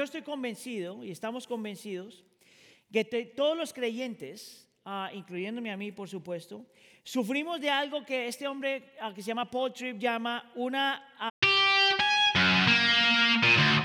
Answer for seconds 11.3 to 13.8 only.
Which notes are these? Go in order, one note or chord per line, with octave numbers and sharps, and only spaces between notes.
G4
G#5
F#2
A#3
A#2
D2